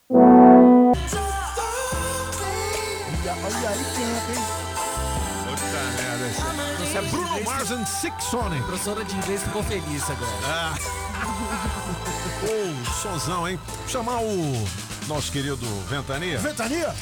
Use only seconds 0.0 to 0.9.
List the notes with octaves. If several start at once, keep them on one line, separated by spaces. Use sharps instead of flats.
A2 F#3 A3 B3